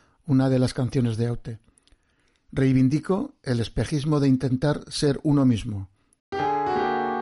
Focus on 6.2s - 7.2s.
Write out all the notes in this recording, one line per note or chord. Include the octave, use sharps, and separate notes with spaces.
G4
D3 G#4
F#4
A#3 G4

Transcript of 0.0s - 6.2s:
una de las canciones de Aute. Reivindico el espejismo de intentar ser uno mismo,